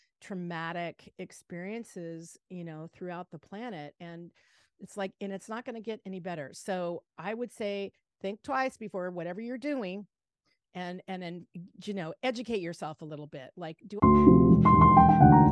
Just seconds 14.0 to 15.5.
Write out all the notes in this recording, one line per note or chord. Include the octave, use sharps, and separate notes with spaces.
D2 C6
C3 F3
E1
C6
D#2 D#3
C6
E1 G5
G5
D2 D3 F#5
A#5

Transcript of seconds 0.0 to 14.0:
traumatic experiences you know throughout the planet and it's like and it's not going to get any better. So i would say think twice before whatever you're doing and and then you know educate yourself a little bit like do